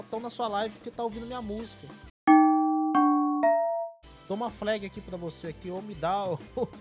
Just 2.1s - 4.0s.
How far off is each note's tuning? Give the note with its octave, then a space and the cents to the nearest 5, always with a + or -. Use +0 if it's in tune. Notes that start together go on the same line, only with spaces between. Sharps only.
D#4 +0 G5 +0 D6 -30
D4 +0 F#5 +20 C#6 +5
E5 +35 A#5 +0